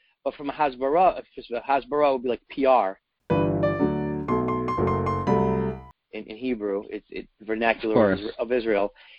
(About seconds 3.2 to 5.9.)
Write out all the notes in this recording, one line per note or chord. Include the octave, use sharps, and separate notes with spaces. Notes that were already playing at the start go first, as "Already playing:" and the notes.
G1 G2 E3 G3 B4
D5
D2 D3 F#3
B1 B2 A3 C6
C6
C6
F#1 F#2 F#3 A3
C6
C6
C2 C3 F#3 A3 B5